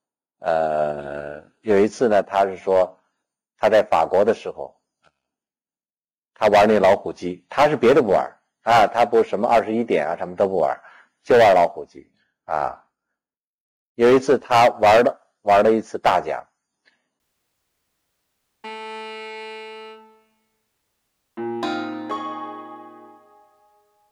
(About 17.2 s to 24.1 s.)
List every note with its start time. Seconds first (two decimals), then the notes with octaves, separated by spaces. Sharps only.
18.64 A3
21.37 A#2
21.63 C4 D#4 F4 D#6 F6
22.10 G#4 D#5 C#6